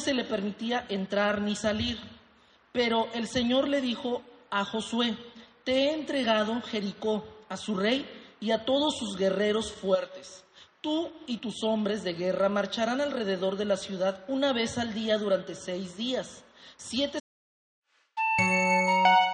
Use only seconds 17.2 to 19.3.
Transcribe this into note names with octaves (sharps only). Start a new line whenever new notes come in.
A5
F#3 C#7
A#5
F#5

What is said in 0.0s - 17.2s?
se le permitía entrar ni salir. Pero el Señor le dijo a Josué, te he entregado Jericó a su rey y a todos sus guerreros fuertes. Tú y tus hombres de guerra marcharán alrededor de la ciudad una vez al día durante seis días. Siete